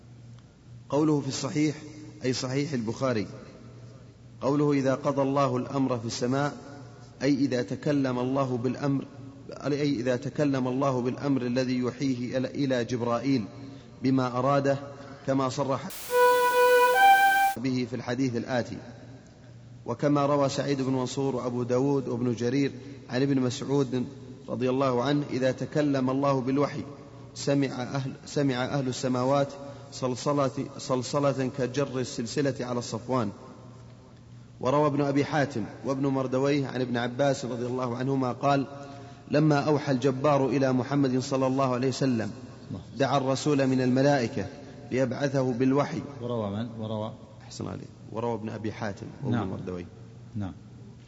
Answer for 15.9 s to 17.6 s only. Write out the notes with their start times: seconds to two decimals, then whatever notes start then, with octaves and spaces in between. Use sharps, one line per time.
16.12 B4
16.54 B4
16.96 G5